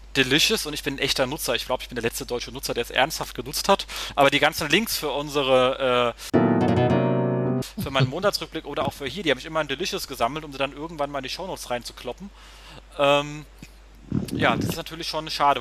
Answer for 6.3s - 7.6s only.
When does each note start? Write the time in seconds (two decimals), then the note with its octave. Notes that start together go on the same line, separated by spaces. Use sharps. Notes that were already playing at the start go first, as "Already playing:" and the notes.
6.34 A#2 D#3 F#3 B3 E4 A4
6.61 B2
6.68 A#2
6.76 B2
6.89 C3 F#3 A#3 D4 F#4
7.45 G3 B3